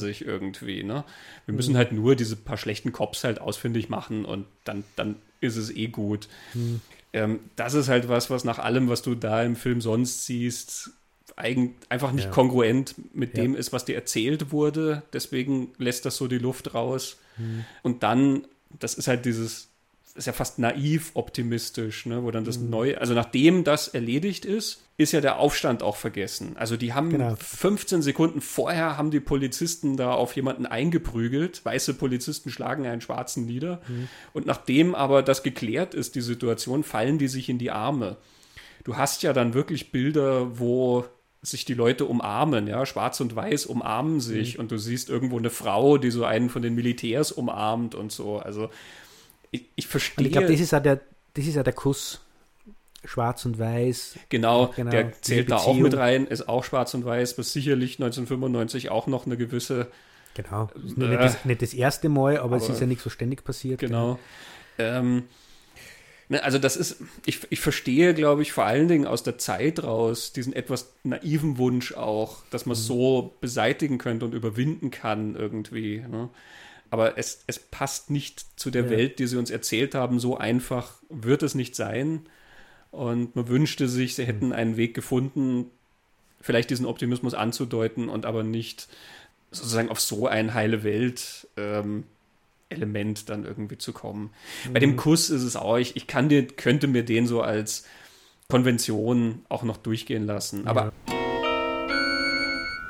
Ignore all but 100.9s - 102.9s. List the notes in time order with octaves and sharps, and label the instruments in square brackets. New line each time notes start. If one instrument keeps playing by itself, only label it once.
[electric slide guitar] B2 F#4 [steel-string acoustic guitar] C4 E4 [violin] A#4
[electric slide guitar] D#5 [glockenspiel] E6 D7 F7
[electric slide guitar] C#4 [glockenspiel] F6 F#6 [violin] C#7